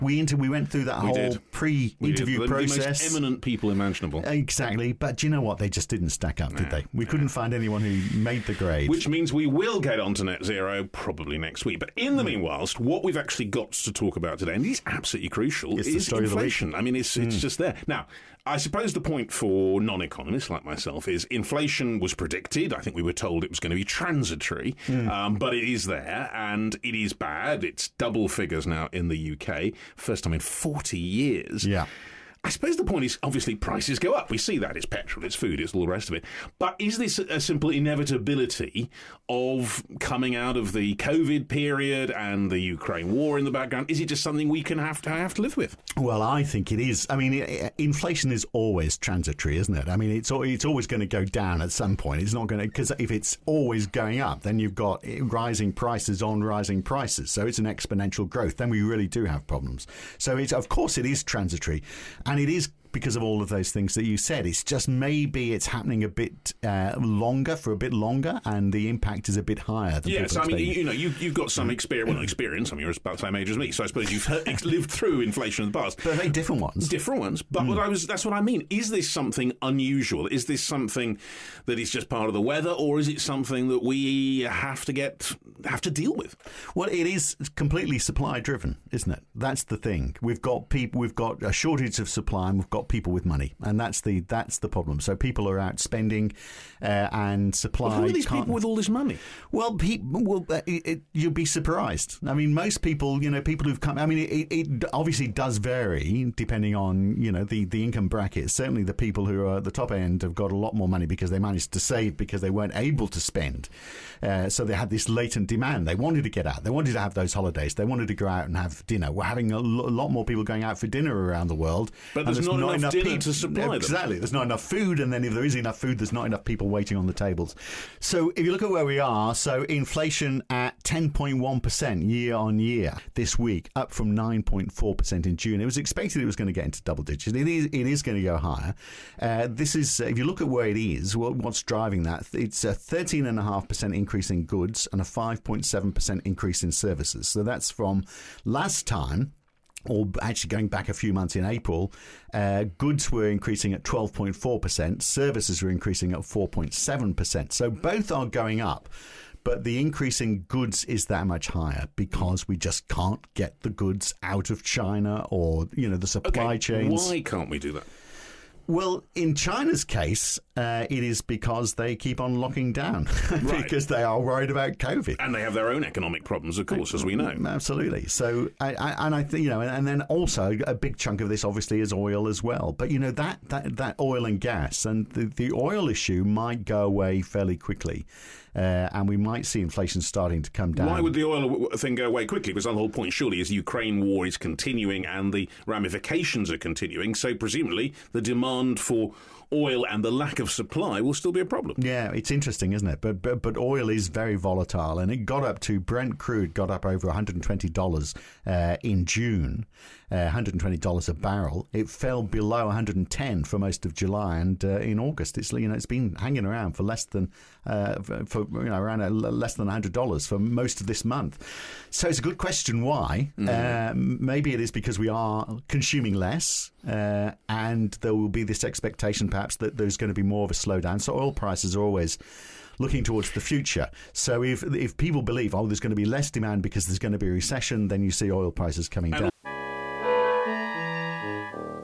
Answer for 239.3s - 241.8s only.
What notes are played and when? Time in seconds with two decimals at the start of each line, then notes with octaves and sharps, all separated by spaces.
239.45 C#2 D5 G#5 B5
240.00 A3 B4
240.46 A3 A#5
240.75 E3
241.21 G#2
241.51 D#1 G4